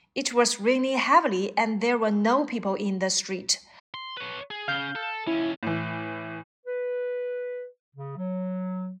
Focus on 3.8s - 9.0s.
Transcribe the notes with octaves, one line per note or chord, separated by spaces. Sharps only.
C6
B4 C#5
G#4
C#3 F5 G6
A4
D#2 C#4 E4
A2 E3
B4
C#3
F#3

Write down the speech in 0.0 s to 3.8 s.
It was raining heavily and there were no people in the street。